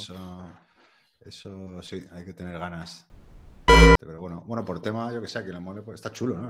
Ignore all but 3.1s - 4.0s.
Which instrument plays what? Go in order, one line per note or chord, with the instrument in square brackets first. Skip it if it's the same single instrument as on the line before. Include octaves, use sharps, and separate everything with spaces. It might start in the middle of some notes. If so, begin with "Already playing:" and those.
[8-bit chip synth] A1 A#4 [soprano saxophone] B5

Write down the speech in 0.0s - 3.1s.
eso, eso sí, hay que tener ganas.